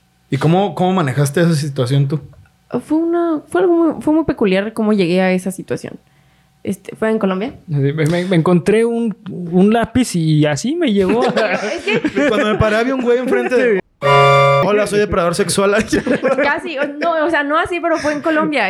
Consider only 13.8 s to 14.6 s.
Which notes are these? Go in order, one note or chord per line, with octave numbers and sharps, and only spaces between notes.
C#3 G#4 C#5 D5 F5 B5 D6 A#6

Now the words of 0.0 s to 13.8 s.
¿Y cómo, cómo manejaste esa situación tú? Fue una... Fue algo muy, fue muy peculiar cómo llegué a esa situación. Este, fue en Colombia. Me, encontré un, un lápiz y así me llegó. a- Es que Cuando me paré había un güey enfrente de...